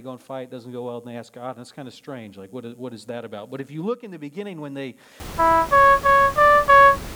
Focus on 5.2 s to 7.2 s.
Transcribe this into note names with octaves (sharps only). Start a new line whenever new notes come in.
E4
C#5
C#5
D5
C#5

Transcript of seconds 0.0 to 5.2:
go and fight, doesn't go well, and they ask God, and it's kind of strange. Like, what is, what is that about? But if you look in the beginning, when they,